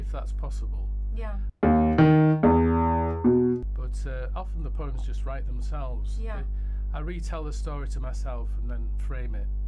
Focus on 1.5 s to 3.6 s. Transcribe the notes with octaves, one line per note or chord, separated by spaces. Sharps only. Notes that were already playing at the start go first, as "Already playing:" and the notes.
D#2
D#3
E2
B2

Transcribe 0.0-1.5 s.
if that's possible. Yeah.